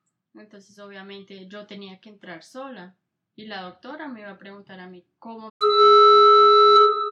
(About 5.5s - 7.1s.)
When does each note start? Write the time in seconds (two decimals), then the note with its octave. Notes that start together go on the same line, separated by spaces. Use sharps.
5.62 G#4 E6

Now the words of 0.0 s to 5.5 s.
entonces obviamente yo tenía que entrar sola y la doctora me iba a preguntar a mí cómo